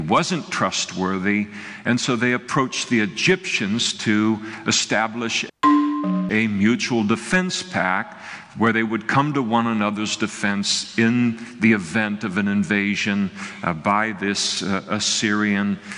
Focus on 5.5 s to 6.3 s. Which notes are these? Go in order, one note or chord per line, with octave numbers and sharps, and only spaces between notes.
D4 C6
F#3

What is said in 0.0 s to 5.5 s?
wasn't trustworthy, and so they approached the Egyptians to establish